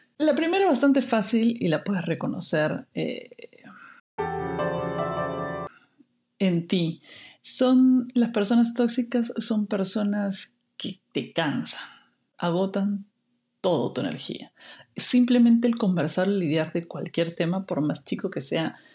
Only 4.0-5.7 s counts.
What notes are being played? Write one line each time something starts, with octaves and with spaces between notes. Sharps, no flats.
E2 G4 A4
C#3 F3
E2 C5 D5
C#3 F3
E2 D5 E5
C#3 F3 C5 D5
E2